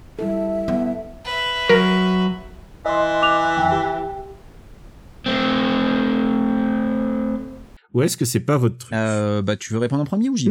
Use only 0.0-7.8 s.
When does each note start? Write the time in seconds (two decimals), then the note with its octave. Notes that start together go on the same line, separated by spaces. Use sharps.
0.19 G3 E4 A4 E5
0.68 B3
1.25 B4 E5
1.69 F#3 A#4
2.86 E3 D#5 C6
3.22 D6 F#6 F7
3.57 F2 D#3 G5
3.72 G4
5.26 A3 C4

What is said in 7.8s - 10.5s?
ou est-ce que c'est pas votre truc? Euh, bah, tu veux répondre en premier ou j'y vais?